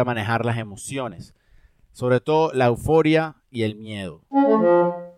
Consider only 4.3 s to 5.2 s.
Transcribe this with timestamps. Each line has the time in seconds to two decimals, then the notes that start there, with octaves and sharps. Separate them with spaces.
4.34 C#4
4.46 A3
4.58 F3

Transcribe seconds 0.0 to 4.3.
a manejar las emociones, sobre todo la euforia y el miedo,